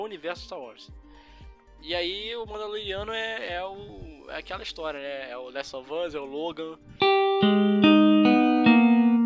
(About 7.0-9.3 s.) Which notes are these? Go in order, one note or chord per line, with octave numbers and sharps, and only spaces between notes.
G4
G#3
D#4
B3
A#3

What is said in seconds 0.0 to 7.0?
universo Star Wars. E aí o Mandaloriano é, é, o, é aquela história, né? É o Last of Us, é o Logan,